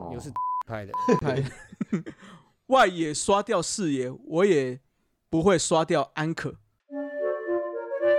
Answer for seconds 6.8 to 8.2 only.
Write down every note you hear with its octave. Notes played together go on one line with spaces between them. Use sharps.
C#4 D5
F#4 A4 C5
F4
A#4 C#5
C#5
F4 D5